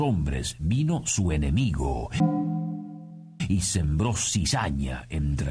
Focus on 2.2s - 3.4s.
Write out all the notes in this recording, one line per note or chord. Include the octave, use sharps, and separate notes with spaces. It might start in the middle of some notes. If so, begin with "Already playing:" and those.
Already playing: E3 G#3 D4 F#5